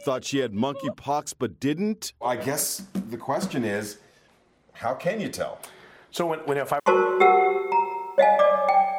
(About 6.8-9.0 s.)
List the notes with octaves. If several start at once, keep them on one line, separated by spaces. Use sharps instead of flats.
F#4 A#4 C5 A5 C6 C#6
G4 A#4 F#5 E6
A#5
C#5 D#5 F5 G#5
D5 D6
G5